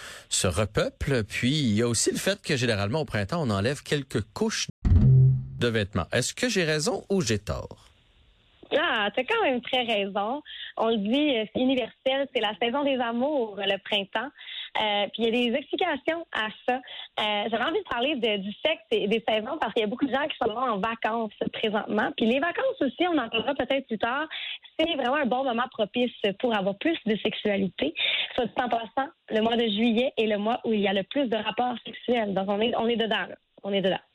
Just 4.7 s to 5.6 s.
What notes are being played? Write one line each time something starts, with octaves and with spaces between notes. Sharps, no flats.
F#3
F2
G#3
C3